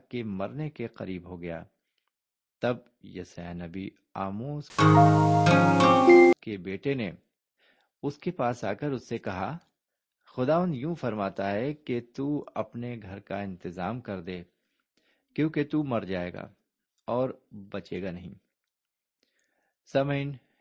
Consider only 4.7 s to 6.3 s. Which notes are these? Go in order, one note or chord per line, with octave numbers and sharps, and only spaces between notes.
G#2 D#3 C#6
F5 A#5
F3 C#4
C4 G4 C#6
F4 C7